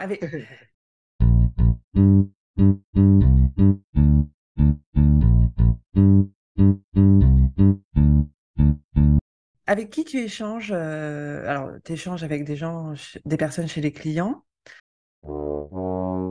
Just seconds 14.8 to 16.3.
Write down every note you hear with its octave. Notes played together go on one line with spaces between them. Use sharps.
D2
F#2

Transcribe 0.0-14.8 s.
Avec, avec qui tu échanges? euh, alors, tu échanges avec des gens, des personnes chez les clients.